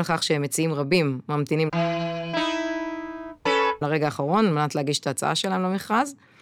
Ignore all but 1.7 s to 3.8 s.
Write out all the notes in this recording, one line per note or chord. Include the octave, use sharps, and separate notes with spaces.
E3
D#4 E4
C#4 A4 B4